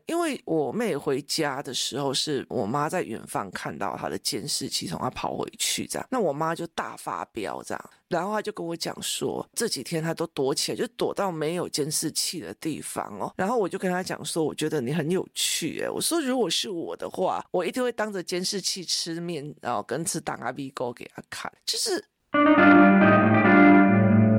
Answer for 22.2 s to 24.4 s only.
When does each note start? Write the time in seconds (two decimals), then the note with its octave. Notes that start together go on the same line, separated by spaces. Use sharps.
22.34 D4
22.46 D#4
22.58 G3 D4 F4
22.79 G3
23.01 A2 D#4 G4
23.23 A2
23.34 G4
23.44 G3 D4 F4
23.67 G3
23.88 A2
24.10 A2